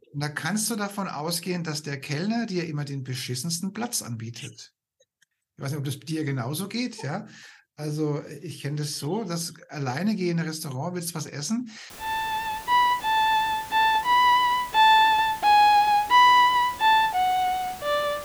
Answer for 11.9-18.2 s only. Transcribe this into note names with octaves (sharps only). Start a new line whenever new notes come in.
A5
B5
A5
A5
B5
A5
G#5
B5
A5
F#5
D5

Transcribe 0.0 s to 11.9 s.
und da kannst du davon ausgehen, dass der Kellner dir immer den beschissensten Platz anbietet. Ich weiß nicht, ob das dir genauso geht, ja. Also ich kenne das so, dass alleine geh in ein Restaurant, willst was essen,